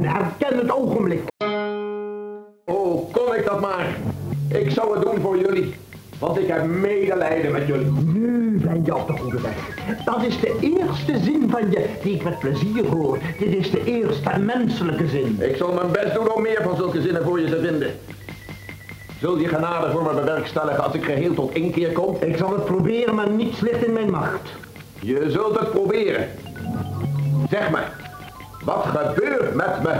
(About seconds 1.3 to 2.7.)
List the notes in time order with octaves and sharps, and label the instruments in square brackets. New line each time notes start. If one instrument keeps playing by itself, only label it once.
[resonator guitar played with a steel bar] G#3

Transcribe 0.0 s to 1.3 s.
erken het ogenblik.